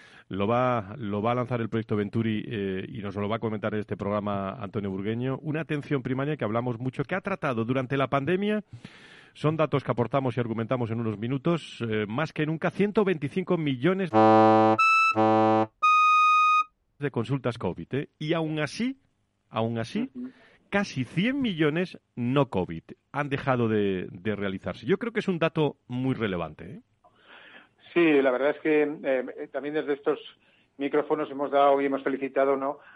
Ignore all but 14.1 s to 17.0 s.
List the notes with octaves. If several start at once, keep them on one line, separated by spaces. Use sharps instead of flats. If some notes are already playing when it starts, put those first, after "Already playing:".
A2
E6
A2
D#6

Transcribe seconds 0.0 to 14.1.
lo va lo va a lanzar el proyecto Venturi eh, y nos lo va a comentar en este programa Antonio Burgueño. Una atención primaria que hablamos mucho que ha tratado durante la pandemia. Son datos que aportamos y argumentamos en unos minutos, eh, más que nunca, 125 millones